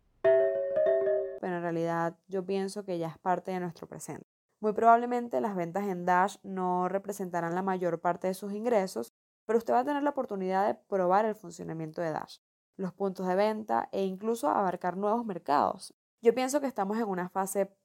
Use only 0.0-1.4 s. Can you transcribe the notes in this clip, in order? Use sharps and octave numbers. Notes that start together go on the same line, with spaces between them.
G4 E5
C#5
C#5
C#5
D#5
G4 E5
G4
D#5
C#5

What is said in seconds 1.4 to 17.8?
pero en realidad yo pienso que ya es parte de nuestro presente. Muy probablemente las ventas en Dash no representarán la mayor parte de sus ingresos, pero usted va a tener la oportunidad de probar el funcionamiento de Dash, los puntos de venta e incluso abarcar nuevos mercados. Yo pienso que estamos en una fase